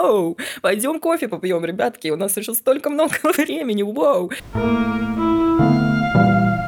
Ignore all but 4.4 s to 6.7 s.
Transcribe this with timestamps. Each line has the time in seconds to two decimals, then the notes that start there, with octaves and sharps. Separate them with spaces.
4.55 A2 A#3 A#4
5.18 E4
5.59 D3 A3 B3 F5
6.15 A#2 E3 G3